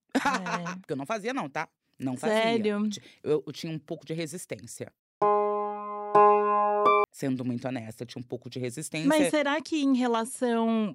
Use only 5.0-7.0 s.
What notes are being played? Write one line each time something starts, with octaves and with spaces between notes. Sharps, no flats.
G#3
G#3
D6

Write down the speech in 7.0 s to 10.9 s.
Sendo muito honesta, eu tinha um pouco de resistência. Mas será que em relação.